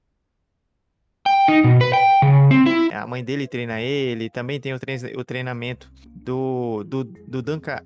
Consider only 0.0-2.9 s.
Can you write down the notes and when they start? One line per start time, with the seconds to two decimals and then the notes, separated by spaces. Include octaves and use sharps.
1.26 G5
1.48 D#4
1.64 B2
1.81 B4
1.93 G5
2.22 C#3
2.51 C4
2.66 E4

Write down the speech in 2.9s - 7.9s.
A mãe dele treina ele, também tem o, trein o treinamento do, do, do Duncan